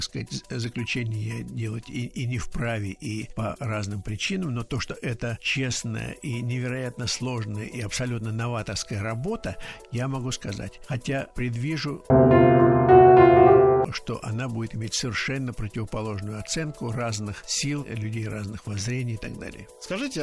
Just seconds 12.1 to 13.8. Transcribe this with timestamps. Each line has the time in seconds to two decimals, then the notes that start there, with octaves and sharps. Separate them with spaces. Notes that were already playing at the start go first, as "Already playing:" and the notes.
Already playing: E1 D2 C3
12.31 F4
12.59 F4
12.89 F#4
13.17 F4
13.36 F#4
13.46 G4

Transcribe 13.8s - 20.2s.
что она будет иметь совершенно противоположную оценку разных сил, людей разных воззрений и так далее. Скажите,